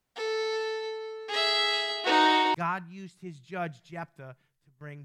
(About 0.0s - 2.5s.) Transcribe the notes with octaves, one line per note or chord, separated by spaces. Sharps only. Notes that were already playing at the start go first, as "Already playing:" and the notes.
A4
G#4 E5
D#4 F#4